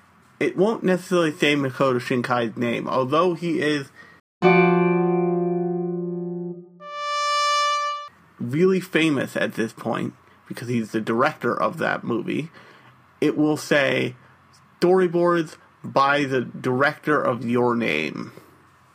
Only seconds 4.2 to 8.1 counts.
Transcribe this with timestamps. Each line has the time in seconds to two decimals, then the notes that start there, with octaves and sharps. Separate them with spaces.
4.42 F3 F#4 D5
6.82 D5